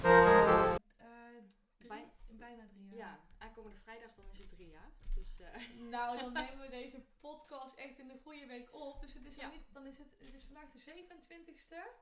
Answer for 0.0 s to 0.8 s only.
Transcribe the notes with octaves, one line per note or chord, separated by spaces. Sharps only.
F3 A#4 C5
G#3 G#4 A#4
F3 G4 A4
A4